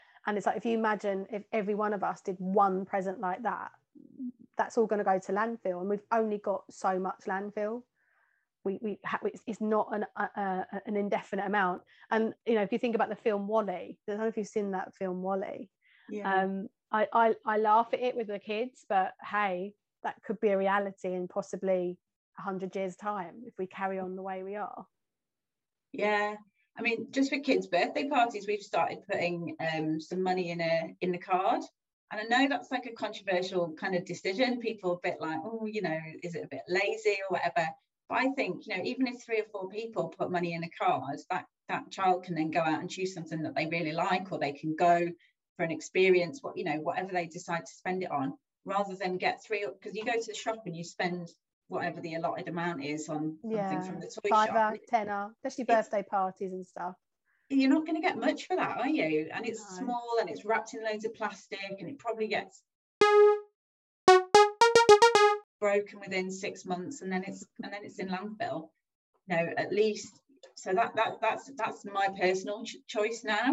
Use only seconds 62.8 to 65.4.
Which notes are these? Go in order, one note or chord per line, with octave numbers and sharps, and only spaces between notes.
G#4
F#4
G#4
A#4
A#4
G#4
A#4
G#4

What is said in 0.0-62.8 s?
And it's like if you imagine if every one of us did one present like that that's all going to go to landfill. And we've only got so much landfill. We, we ha- it's not an uh, an indefinite amount. And you know if you think about the film WALL-E i don't know if you've seen that film WALL-E. Yeah. um I, I I laugh at it with the kids but hey that could be a reality and possibly 100 years time if we carry on the way we are. Yeah. I mean just for kids birthday parties we've started putting um, some money in a in the card. And i know that's like a controversial kind of decision. People a bit like oh you know is it a bit lazy or whatever? But i think you know even if three or four people put money in a card that that child can then go out and choose something that they really like or they can go for an experience what you know whatever they decide to spend it on rather than get three because you go to the shop and you spend whatever the allotted amount is on something yeah. from the toy Fiver, shop. tenner, especially birthday parties and stuff. You're not going to get much for that, are you? And it's no. small and it's wrapped in loads of plastic and it probably gets